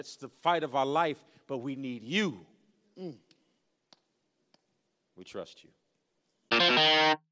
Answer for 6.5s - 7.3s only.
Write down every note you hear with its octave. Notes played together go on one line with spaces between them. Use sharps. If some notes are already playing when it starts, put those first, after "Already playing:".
A#2
F3
B2
D#3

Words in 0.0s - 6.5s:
It's the fight of our life, but we need you. We trust you.